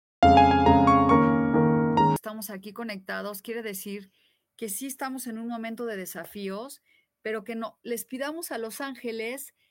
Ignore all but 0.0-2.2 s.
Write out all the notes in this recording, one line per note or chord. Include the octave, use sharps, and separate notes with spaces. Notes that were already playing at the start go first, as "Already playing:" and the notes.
F2 C#3 G#3 F5
G#5
G#5
F2 C#3 G#3 A#5
C#6
D#3 A#3 C#4 A#4 C#6
D#3 A#3 C#4 A#4
D#3 G#3 C#4 A#5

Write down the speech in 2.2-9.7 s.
estamos aquí conectados quiere decir que sí estamos en un momento de desafíos, pero que no les pidamos a los ángeles